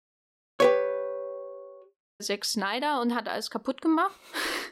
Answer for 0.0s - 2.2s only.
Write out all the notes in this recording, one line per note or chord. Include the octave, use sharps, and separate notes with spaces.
G4 B4 C#5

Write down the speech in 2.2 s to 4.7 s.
Zack Snyder und hat alles kaputt gemacht.